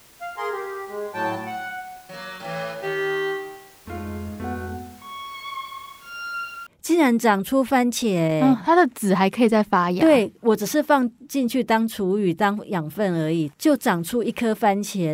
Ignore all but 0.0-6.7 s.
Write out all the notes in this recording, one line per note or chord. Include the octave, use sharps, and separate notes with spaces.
F5
G#4 A#4 C6
G4
G#3
A2 F#3 G5 A5
F#5
F#3 A#3
A2 E3
D#3 G4
F2 G#2 G#3 A3 F4
F2 A3 B3 F#4 F#5
C#6
F6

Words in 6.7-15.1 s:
竟然长出番茄，嗯、它的籽还可以再发芽。对，我只是放进去当厨余、当养分而已，就长出一颗番茄。